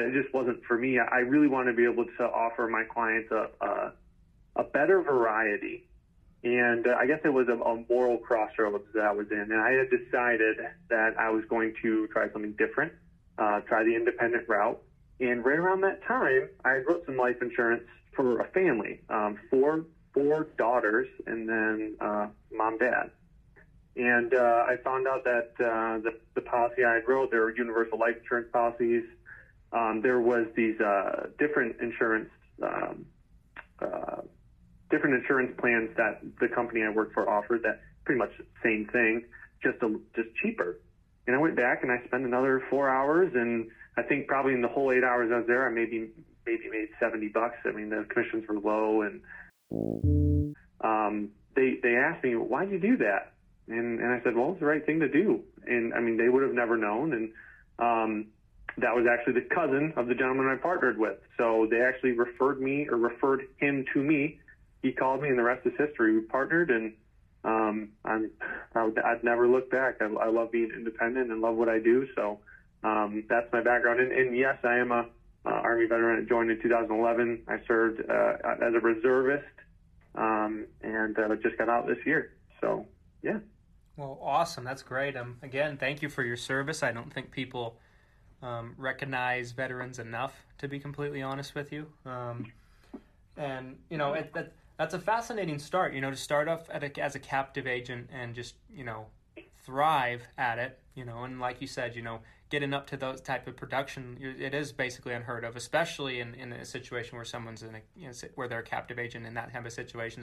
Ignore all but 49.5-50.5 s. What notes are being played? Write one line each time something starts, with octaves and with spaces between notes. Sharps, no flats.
A1
F2 D3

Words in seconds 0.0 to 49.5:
It just wasn't for me. I really want to be able to offer my clients a, a, a better variety and uh, I guess it was a, a moral crossroads that I was in. And I had decided that I was going to try something different, uh, try the independent route. And right around that time, I wrote some life insurance for a family, um, four, four daughters and then, uh, mom, dad. And, uh, I found out that, uh, the, the policy I had wrote, there were universal life insurance policies. Um, there was these, uh, different insurance, um, uh, different insurance plans that the company I worked for offered that pretty much same thing, just a, just cheaper. And I went back and I spent another four hours and I think probably in the whole eight hours I was there, I maybe, maybe made 70 bucks. I mean, the commissions were low and,